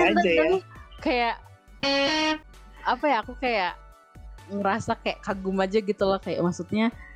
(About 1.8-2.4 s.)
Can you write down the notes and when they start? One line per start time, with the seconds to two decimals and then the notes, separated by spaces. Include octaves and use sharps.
1.84 C#4
2.07 D#4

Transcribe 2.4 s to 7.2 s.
apa ya aku kayak ngerasa kayak kagum aja gitu loh kayak maksudnya